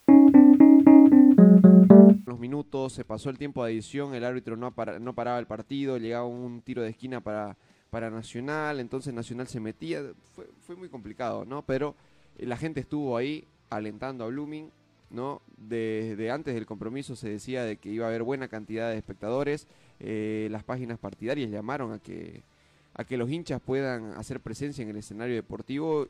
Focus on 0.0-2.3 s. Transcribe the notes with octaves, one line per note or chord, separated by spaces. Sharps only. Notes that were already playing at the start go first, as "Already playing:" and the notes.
C#4 D#4
C4 D4
C#4 D#4
C#4 D#4
C4 D4
F#3 G#3
F#3 G#3
G3 A3